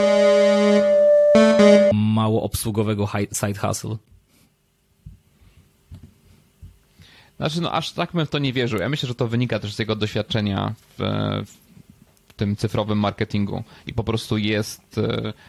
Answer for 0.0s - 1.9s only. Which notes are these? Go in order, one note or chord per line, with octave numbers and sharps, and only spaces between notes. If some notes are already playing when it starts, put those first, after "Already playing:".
Already playing: G#3 D5
A3
G#3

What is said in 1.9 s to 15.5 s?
mało obsługowego side hustle. Znaczy, no aż tak bym w to nie wierzył. Ja myślę, że to wynika też z jego doświadczenia w, w tym cyfrowym marketingu i po prostu jest, e,